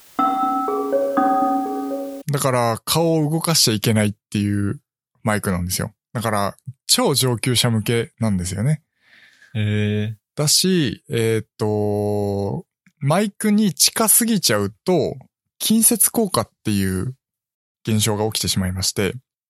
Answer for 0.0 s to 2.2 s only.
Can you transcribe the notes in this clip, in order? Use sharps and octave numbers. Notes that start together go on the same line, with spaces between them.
C#4 E6
C#4
G#4
C#5
C#4 D#6
C#4
G#4
C#5